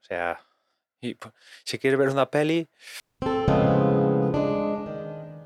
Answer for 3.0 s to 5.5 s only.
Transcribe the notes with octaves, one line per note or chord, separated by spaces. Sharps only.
C4 A4
A2 C#3 F3 G#3 B3 C4
G#3 D4
D#3